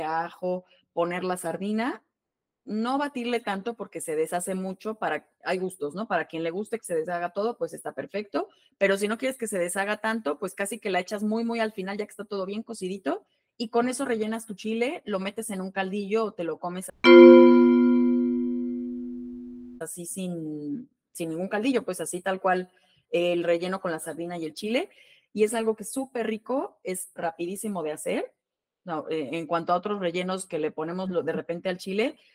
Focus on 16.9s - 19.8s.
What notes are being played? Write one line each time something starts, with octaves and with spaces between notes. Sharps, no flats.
B3 F4 C5